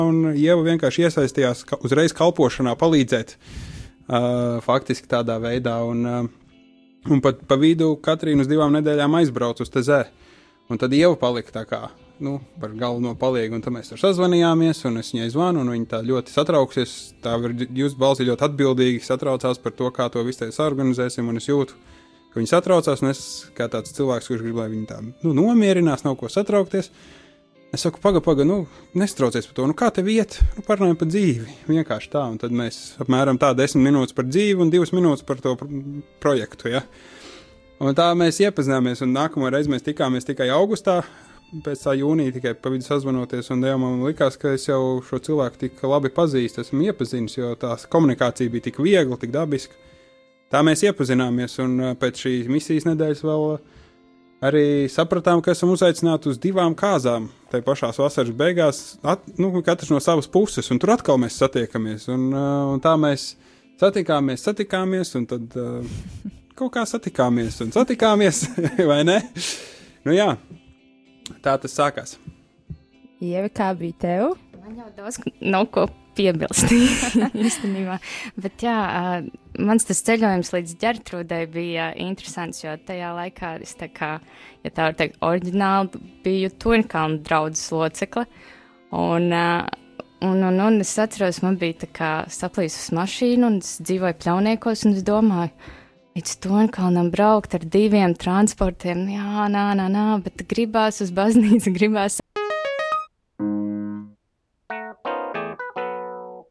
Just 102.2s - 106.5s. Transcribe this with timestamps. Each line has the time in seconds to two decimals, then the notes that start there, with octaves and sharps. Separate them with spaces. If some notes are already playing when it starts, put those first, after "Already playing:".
102.36 G#4
102.50 D#5
102.65 C#5
102.79 D#5
102.92 D#6
103.40 G#2
104.70 A3 F#5 A#5
105.05 B3 C#4 D#4 F4 A#4 C5
105.34 E2 A3 G#4 D5 G5
105.59 B4
105.76 F#3 B3 A4 B4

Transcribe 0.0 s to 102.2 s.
Un Ieva vienkārši iesaistījās ka, uzreiz kalpošanā, palīdzēt uh, faktiski tādā veidā. Un, uh, un pat pa vidu Katrīna uz divām nedēļām aizbrauca uz Tezē. Un tad Ieva palika tā kā nu, par galveno palīgu, un tad mēs tur sazvanījāmies, un es viņai zvanu, un viņa tā ļoti satrauksies. Tā var, jūs balsi ļoti atbildīgi satraucās par to, kā to visu organizēsim, un es jūtu, ka viņi satraucās, es kā tāds cilvēks, kurš grib, lai viņi tā nu, nomierinās, nav ko satraukties. Es saku, pagaidi, pagaidi, nu, nestraucies par to, nu, kā tev iet, nu, parunājam par dzīvi. Vienkārši tā, un tad mēs apmēram tā desmit minūtes par dzīvi un divas minūtes par to projektu. Ja? Un tā mēs iepazināmies, un nākamā reize mēs tikāmies tikai augustā, pēc tā jūnija tikai pa vidu sazvanoties, un Dievam man likās, ka es jau šo cilvēku tik labi pazīstu, esmu iepazinis, jo tā komunikācija bija tik viegla, tik dabiska. Tā mēs iepazināmies, un uh, pēc šīs misijas nedēļas vēl uh, arī sapratām, ka esam uzaicināti uz divām kāzām. Tā pašā vasaras beigās, at, nu, katrs no savas puses, un tur atkal mēs satiekamies. Un, uh, un tā mēs satikāmies, satikāmies, un tad kaut kā satikāmies un satikāmies, vai ne? Nu jā, tā tas sākās. Ieva, kā bija tev? Man jau daudz nav ko piebilst īstenībā. Bet jā, mans tas ceļojums līdz ģērtrūdai bija interesants, jo tajā laikā es tā kā, ja tā var teikt, oriģināli biju Turnkalnu draudzes locekle. Un, Un, un, un es atceros, man bija tā kā saplīsus mašīna, un es dzīvoju pļauniekos, un es domāju, līdz Tonkalnam braukt ar diviem transportiem, jā, nā, nā, nā, bet gribās uz baznīcu, gribās